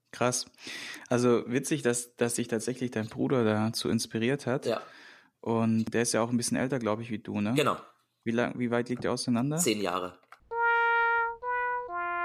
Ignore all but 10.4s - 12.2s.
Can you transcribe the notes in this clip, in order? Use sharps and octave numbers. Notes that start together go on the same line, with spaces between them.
A#4
B4
F4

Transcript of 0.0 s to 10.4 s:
Krass. Also witzig, dass, dass sich tatsächlich dein Bruder dazu inspiriert hat. Ja. Und der ist ja auch ein bisschen älter, glaube ich, wie du, ne? Genau. Wie lang, wie weit liegt ihr auseinander? Zehn Jahre.